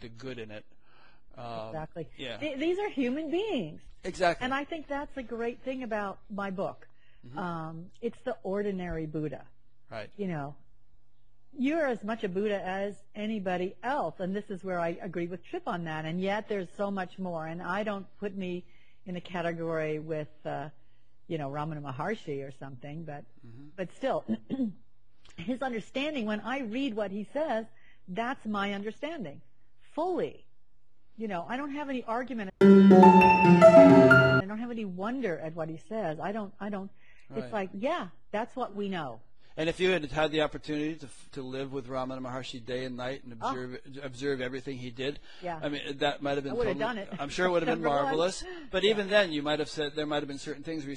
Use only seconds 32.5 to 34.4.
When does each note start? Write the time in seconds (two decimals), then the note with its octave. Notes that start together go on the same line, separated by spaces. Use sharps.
32.61 G3
32.91 F#3
33.03 A5
33.21 E7
33.44 F3
33.61 E5
33.76 F#2
33.89 C3
34.11 F6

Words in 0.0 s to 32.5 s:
the good in it. Um, Exactly. Yeah. Th- These are human beings. exactly. And I think that's a great thing about my book. Mm-hmm. Um, it's the ordinary Buddha. right. You know, you're as much a Buddha as anybody else. And this is where I agree with Tripp on that. And yet there's so much more. And I don't put me in a category with, uh, you know, Ramana Maharshi or something, but, mm-hmm. but still, his understanding, when I read what he says, that's my understanding. Fully. You know, I don't have any argument.